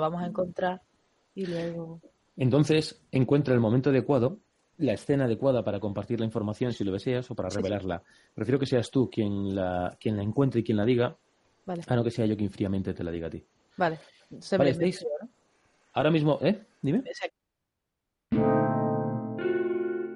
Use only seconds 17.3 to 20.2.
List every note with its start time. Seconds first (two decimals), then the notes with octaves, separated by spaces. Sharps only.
18.32 A#2 D3 A3 C4 D#4
19.39 F4 F#4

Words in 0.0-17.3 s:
vamos a encontrar. Y luego. Entonces, encuentra el momento adecuado, la escena adecuada para compartir la información si lo deseas o para Sí, sí. revelarla. Prefiero que seas tú quien la, quien la encuentre y quien la diga, Vale, a no que sea yo quien fríamente te la diga a ti. vale. Se Vale, me- me- estáis- Ahora mismo, ¿eh? Dime. O sea